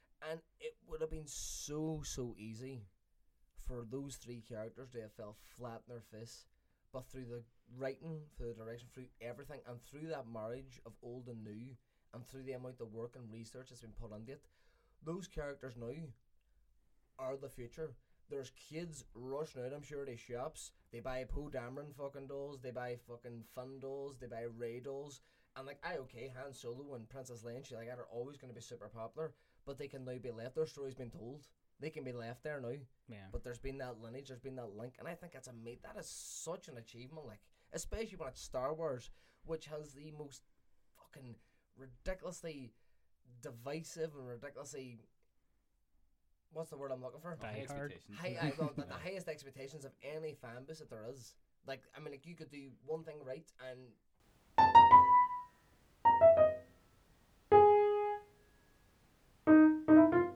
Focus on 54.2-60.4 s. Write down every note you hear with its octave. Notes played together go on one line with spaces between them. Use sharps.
A5
A#5
B5
A#5
E5
D#5
G#4
D#4
D#4
E4
F4